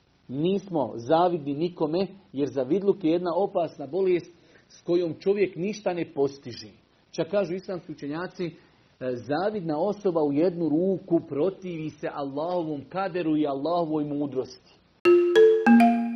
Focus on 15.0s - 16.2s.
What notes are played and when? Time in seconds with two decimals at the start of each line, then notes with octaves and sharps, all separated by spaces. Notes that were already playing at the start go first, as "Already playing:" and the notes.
15.05 F4
15.36 A4
15.66 A#3
15.80 F5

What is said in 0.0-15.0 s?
nismo zavidni nikome, jer zavidluk je jedna opasna bolest s kojom čovjek ništa ne postiži. Čak kažu islamski učenjaci, e, zavidna osoba u jednu ruku protivi se Allahovom kaderu i Allahovoj mudrosti.